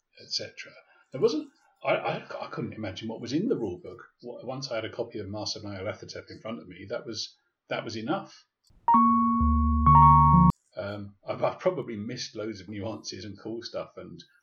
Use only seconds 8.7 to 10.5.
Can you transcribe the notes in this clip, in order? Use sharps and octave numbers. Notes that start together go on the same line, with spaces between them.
A#5
A#3 C#6
D2
D3 C#6
A#5
C#6
F3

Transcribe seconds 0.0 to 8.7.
etc. There wasn't. I, I, I, couldn't imagine what was in the rulebook. Once I had a copy of Masks of Nyarlathotep in front of me, that was that was enough.